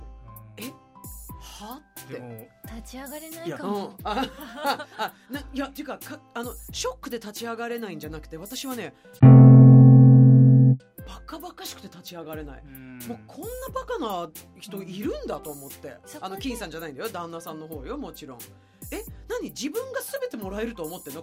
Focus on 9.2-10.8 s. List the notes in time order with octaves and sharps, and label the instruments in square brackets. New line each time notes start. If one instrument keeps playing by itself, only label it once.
[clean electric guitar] C3 A3 B3